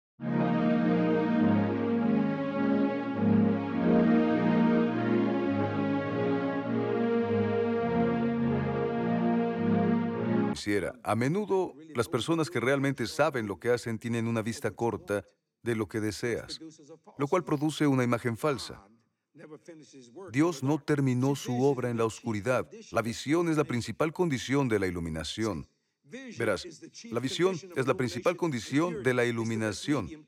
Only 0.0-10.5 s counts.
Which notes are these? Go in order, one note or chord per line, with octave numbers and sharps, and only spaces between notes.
D#2 C#3 F3 G#3 A#3 D#4
A#2 F3 G#3 A#3 D#4
A#3 D#4
G#2 F3 G#3 C#4
A#3
D#2 D#3 G#3 C#4
A#2 G#3
G#2 F3 G#3 A#3
C#4
F2 F3 G#3 A#3 D#4
A#2 F3 G#3
A#2 G#3 C#4 F4
C#4
G#2 D#3 G#3
A#2 F3 G#3
A#2 G#3 A#3
G#2 G#3
F2 C#3 F3
F2 C#3 F3 G#3 A#3
A#2 F3 G#3
G#2 F3 G#3
A#2 F3 G#3 C#4